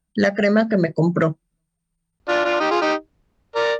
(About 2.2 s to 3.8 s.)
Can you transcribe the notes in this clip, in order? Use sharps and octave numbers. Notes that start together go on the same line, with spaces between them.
D4 F4
D4 F4
D#4 G4
F4 G#4
D#4 G4
A#4 D5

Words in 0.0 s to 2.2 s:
la crema que me compró.